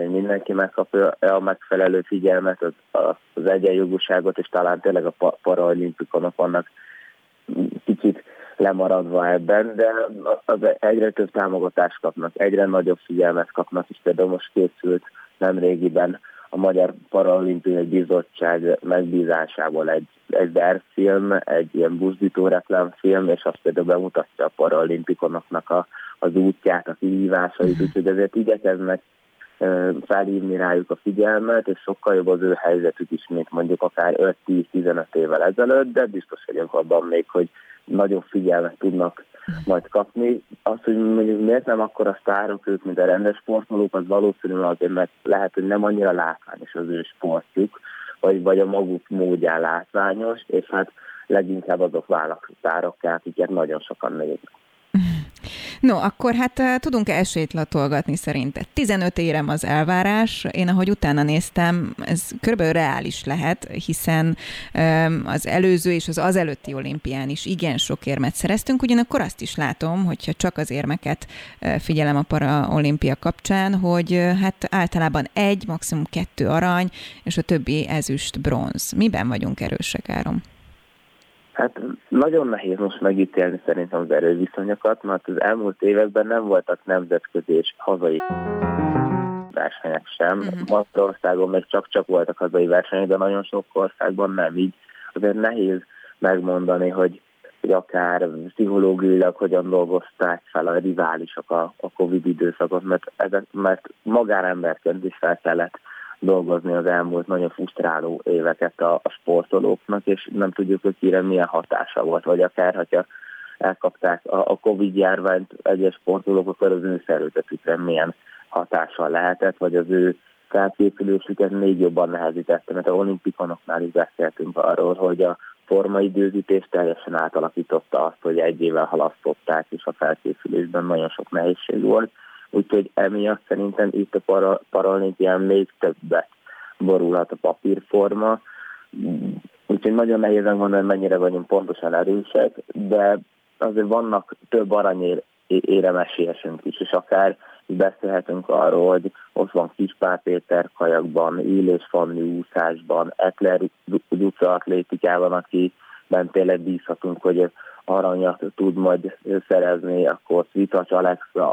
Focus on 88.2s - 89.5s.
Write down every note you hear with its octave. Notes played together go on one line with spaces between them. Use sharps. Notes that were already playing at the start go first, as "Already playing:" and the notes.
Already playing: F#4
F2
G#3
F2
D#3
C3
F#3